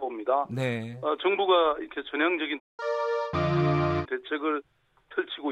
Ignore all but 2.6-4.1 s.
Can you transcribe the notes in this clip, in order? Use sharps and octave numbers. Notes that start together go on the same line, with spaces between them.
A#4 D5
F2 D3 F4 D#5 D6 D7